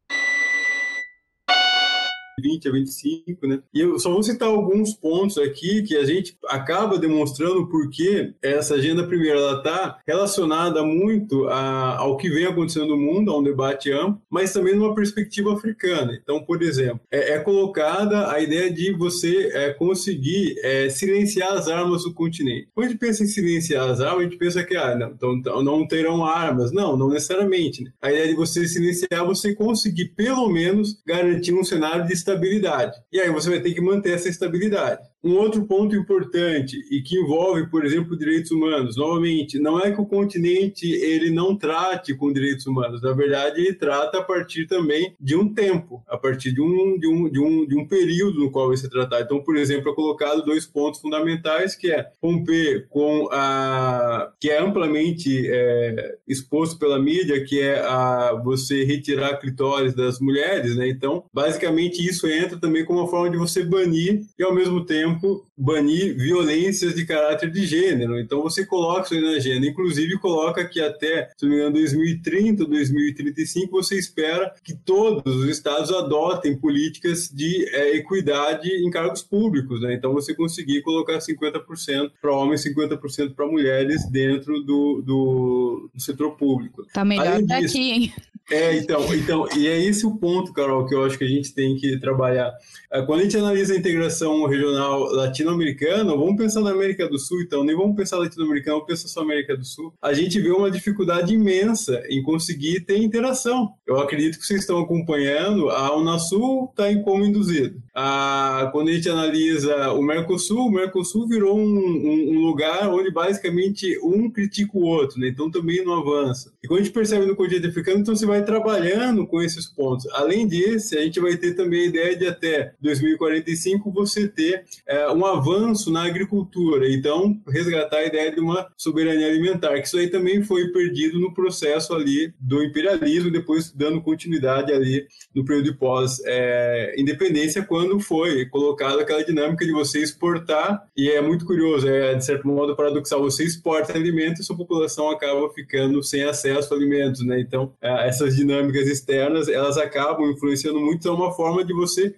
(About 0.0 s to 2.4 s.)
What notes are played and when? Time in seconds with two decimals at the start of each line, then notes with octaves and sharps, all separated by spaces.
0.11 B6
1.49 F#5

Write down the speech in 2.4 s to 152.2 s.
20 a 25, né? E eu só vou citar alguns pontos aqui que a gente acaba demonstrando porque essa agenda primeira ela está relacionada muito a, ao que vem acontecendo no mundo, a um debate amplo, mas também numa perspectiva africana. Então, por exemplo, é, é colocada a ideia de você é, conseguir é, silenciar as armas do continente. Quando a gente pensa em silenciar as armas, a gente pensa que ah, não, então, então não terão armas. Não, não necessariamente. Né? A ideia de você silenciar, você conseguir pelo menos garantir um cenário de estabilidade. E aí você vai ter que manter essa estabilidade. Um outro ponto importante e que envolve, por exemplo, direitos humanos. Novamente, não é que o continente ele não trate com direitos humanos. Na verdade, ele trata a partir também de um tempo, a partir de um, de um, de um, de um período no qual vai ser tratado. Então, por exemplo, é colocado dois pontos fundamentais, que é romper com a... que é amplamente é, exposto pela mídia, que é a você retirar clitóris das mulheres, né? Então, basicamente, isso entra também como uma forma de você banir e, ao mesmo tempo, banir violências de caráter de gênero. Então, você coloca isso aí na agenda. Inclusive, coloca que até, se não me engano, 2030, 2035, você espera que todos os estados adotem políticas de é, equidade em cargos públicos. Né? Então, você conseguir colocar 50% para homens, 50% para mulheres dentro do, do, do, setor público. Tá melhor daqui, hein? É, então, então, e é esse o ponto, Carol, que eu acho que a gente tem que trabalhar. É, quando a gente analisa a integração regional latino-americana, vamos pensar na América do Sul, então, nem vamos pensar latino-americana, vamos pensar só América do Sul. A gente vê uma dificuldade imensa em conseguir ter interação. Eu acredito que vocês estão acompanhando, a Unasul está em como induzido. A, quando a gente analisa o Mercosul, o Mercosul virou um, um, um lugar onde basicamente um critica o outro, né? então também não avança. E quando a gente percebe no continente africano, então você vai vai trabalhando com esses pontos. Além disso, a gente vai ter também a ideia de até 2045 você ter é, um avanço na agricultura, então resgatar a ideia de uma soberania alimentar, que isso aí também foi perdido no processo ali do imperialismo, depois dando continuidade ali no período de pós-independência, é, quando foi colocada aquela dinâmica de você exportar, e é muito curioso, é de certo modo paradoxal, você exporta alimentos e sua população acaba ficando sem acesso a alimentos, né? Então, é, essas dinâmicas externas, elas acabam influenciando muito, é uma forma de você